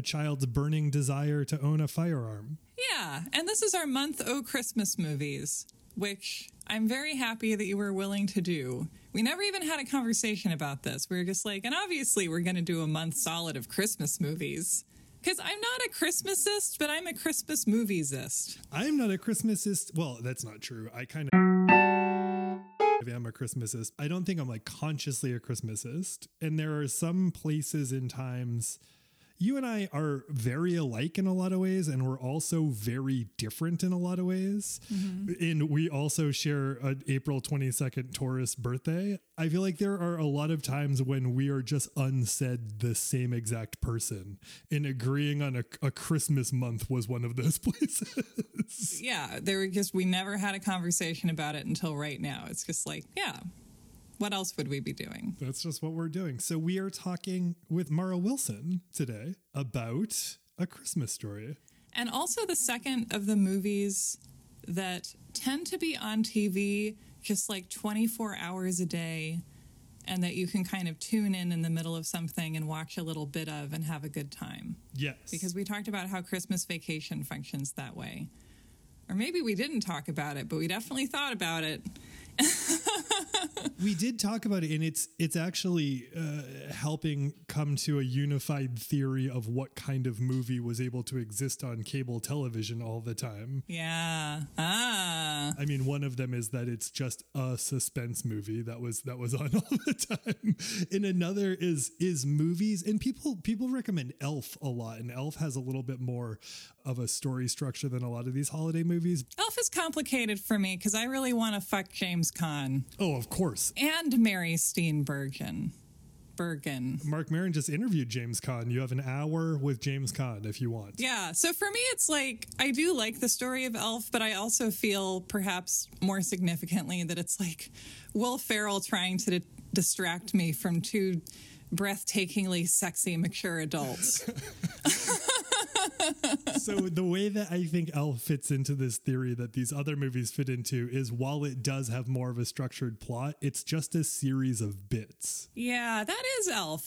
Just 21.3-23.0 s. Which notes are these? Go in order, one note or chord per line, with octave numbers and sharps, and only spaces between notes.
F#3
G3 F#4 A5
G#4 A4 G#5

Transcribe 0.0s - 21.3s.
child's burning desire to own a firearm. Yeah, and this is our month O Christmas movies, which I'm very happy that you were willing to do. We never even had a conversation about this. We were just like, and obviously we're going to do a month solid of Christmas movies. Because I'm not a Christmasist, but I'm a Christmas moviesist. I'm not a Christmasist. Well, that's not true. I kind